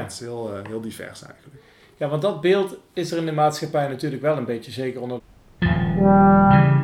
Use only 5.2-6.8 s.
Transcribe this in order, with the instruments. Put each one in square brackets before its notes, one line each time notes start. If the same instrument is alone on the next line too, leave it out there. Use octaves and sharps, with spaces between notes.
[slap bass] D#1 F3
[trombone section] G3
[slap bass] C#3 E3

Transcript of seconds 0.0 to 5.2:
Dat is heel, uh, heel divers eigenlijk. Ja, want dat beeld is er in de maatschappij natuurlijk wel een beetje, zeker onder